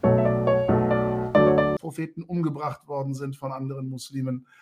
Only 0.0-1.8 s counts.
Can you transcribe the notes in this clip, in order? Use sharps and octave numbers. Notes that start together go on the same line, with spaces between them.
B1 B2 F#3 A3 C#5
E5
D5
C#5
B1 B2 F#3 A3
D5
D2 D3 F#3 A3 D5
C#5
D5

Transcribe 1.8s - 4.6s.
Propheten umgebracht worden sind von anderen Muslimen.